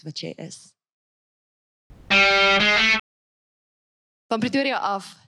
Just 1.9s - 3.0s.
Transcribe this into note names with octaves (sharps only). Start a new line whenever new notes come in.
G3
G#3
A3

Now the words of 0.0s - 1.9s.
wat jy is.